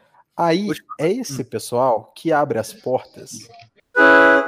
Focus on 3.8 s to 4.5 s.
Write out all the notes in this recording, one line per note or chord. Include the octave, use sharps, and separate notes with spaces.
C#4 E4 G#4 B4